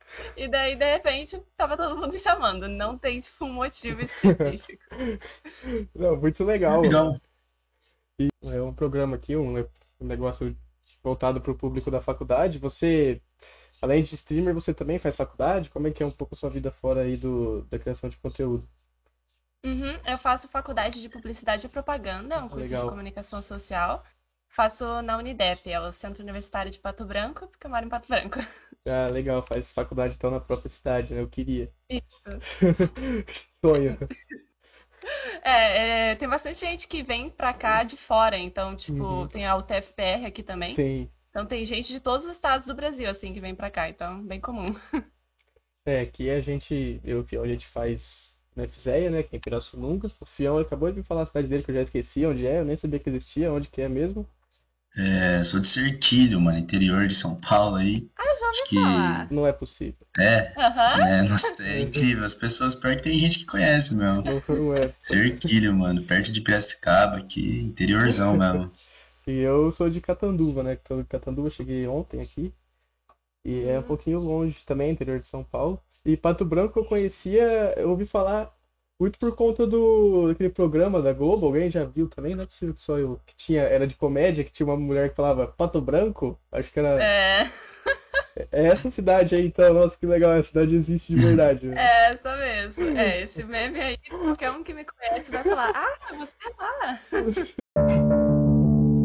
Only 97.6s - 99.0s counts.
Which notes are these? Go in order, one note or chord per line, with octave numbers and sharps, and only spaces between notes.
D2 D5
D2
D3 D5
D3
D2
D2
D3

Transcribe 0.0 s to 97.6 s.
E daí, de repente, tava todo mundo chamando. Não tem, tipo, um motivo específico. Não, muito legal. Legal. E é um programa aqui, um, um negócio voltado para o público da faculdade. Você, além de streamer, você também faz faculdade? Como é que é um pouco a sua vida fora aí do, da criação de conteúdo? Uhum, eu faço faculdade de publicidade e propaganda, é um curso Legal. de comunicação social. Faço na Unidep, é o Centro Universitário de Pato Branco, porque eu moro em Pato Branco. Ah, legal, faz faculdade então na própria cidade, né? Eu queria. Isso. Sonho. É, é, tem bastante gente que vem pra cá de fora, então, tipo, uhum. tem a UTFPR aqui também. Sim. Então tem gente de todos os estados do Brasil, assim, que vem pra cá, então, bem comum. É, aqui a gente, eu, a gente faz na FZEA, né, que é em Pirassununga. O Fião acabou de me falar a cidade dele que eu já esqueci onde é, eu nem sabia que existia, onde que é mesmo. É, sou de Sertilho, mano, interior de São Paulo aí. Ah, eu já ouvi Acho falar. Que... Não é possível. É, uhum. é, não, é incrível. As pessoas perto tem gente que conhece mesmo. Não é. Sertilho, mano, perto de Piracicaba aqui, interiorzão mesmo. E eu sou de Catanduva, né? Sou de Catanduva, cheguei ontem aqui. E é um hum. pouquinho longe também, interior de São Paulo. E Pato Branco eu conhecia, eu ouvi falar muito por conta do aquele programa da Globo, alguém já viu também? Não é possível que só eu. Que tinha, era de comédia, que tinha uma mulher que falava Pato Branco? Acho que era. É. É essa cidade aí, então, nossa, que legal, essa cidade existe de verdade. Né? É, essa mesmo. É, esse meme aí, qualquer um que me conhece vai falar, ah, você é lá.